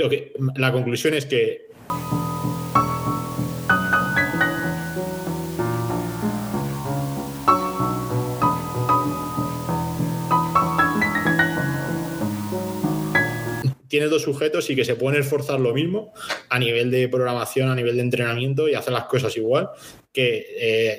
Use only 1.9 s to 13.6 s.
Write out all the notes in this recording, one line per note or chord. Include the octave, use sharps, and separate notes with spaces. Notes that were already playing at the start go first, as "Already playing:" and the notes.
Already playing: E1 B5 D#6
E1
E1
E1 C#6 E6
E1
E1
F#2 D#6 F#6
D#6 F#6
F#1
G#6 B6
E3
F#6 A#6
E2
F#3
E2
A#2
A#1
G#3
C#2
C#3
C#2
F#3 C#6 E6
B1
B2
E1 B5 D#6
B2
B5 D#6
E1
E1
E2
E1
E2 B5 D#6
C#6 E6
E2
E6 G#6
G#3
B6
A#6
E3 G#6
F#6 A#6
F#1
E3
G#2
F#3
G#1
A#2 G#6 B6
A#2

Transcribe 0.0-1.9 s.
lo que, la conclusión es que